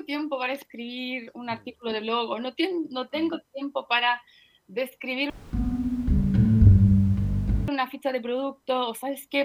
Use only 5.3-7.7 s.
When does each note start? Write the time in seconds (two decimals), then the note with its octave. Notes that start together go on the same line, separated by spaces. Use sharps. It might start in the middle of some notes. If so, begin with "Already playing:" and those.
5.53 B3 C4
6.07 C#3 G3
6.34 A2 F3
6.61 G2
7.17 G1
7.47 A1 F2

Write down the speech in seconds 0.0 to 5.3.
tiempo para escribir un artículo de blog, o no, no tengo tiempo para describir